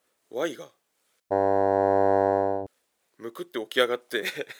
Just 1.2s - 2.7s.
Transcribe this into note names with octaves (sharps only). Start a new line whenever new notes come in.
G2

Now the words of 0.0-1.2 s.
Y が